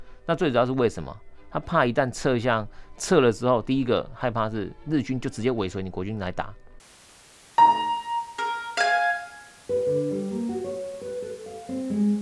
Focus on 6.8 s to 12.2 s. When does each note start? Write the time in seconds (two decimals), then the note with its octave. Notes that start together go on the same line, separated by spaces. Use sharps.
7.58 A#5
8.38 A#4
8.77 F5 G#5
9.69 B4
9.87 D3
10.11 G3
10.31 A#3
10.49 F#4
10.64 C#5
11.01 B4
11.22 A4
11.46 F5
11.69 C4
11.90 G#3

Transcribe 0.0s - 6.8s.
那最主要是为什么？他怕一旦撤向撤了之后，第一个害怕是日军就直接尾随你国军来打。